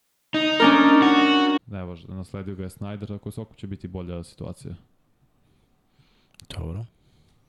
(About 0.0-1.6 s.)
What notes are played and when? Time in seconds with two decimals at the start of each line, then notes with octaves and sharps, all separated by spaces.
0.34 D#4
0.60 C#4 D4 A#4
1.02 F#4